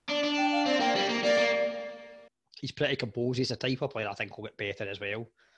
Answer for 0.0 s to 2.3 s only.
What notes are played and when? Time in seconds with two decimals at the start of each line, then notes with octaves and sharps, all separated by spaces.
0.09 D4 D5
0.24 D4
0.37 G5
0.52 F5
0.66 C4 D5
0.80 A#3 G5
0.95 G3
1.09 A#3
1.23 A#3 D5
1.38 A#3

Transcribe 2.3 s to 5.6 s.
he's pretty composed. He's a type of player I think will get better as well.